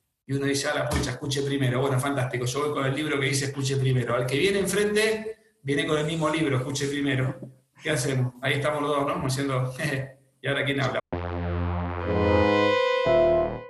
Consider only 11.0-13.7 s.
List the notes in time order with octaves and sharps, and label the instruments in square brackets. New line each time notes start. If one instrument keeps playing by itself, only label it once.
[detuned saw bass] F2
[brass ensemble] G#2 [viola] B4 C5
[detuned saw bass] D#1 [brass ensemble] F4 E5